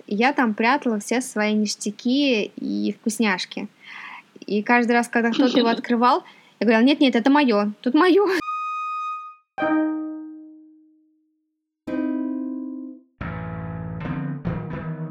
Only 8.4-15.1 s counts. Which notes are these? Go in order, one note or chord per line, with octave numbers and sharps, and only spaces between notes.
D#6
D#4 D#5 G5
C4 D#4 E4
A1 F#2
D3 F3 B3 C4
A#2 D#3 F#3
D#3 E3 B3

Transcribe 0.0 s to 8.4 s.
И я там прятала все свои ништяки и вкусняшки. И каждый раз, когда кто-то его открывал, я говорила, нет-нет, это мое, тут мое,